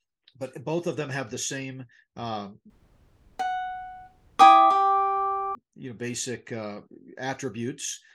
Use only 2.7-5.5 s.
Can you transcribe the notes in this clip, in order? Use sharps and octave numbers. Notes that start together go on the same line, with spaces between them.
F#5
E4 G5 D6 D#6
G4